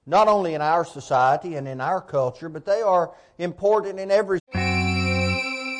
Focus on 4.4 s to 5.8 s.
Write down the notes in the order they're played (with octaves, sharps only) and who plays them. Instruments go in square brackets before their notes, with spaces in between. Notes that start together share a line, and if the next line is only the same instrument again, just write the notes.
[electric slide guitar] F#2 F#4 [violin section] C4 E6 D7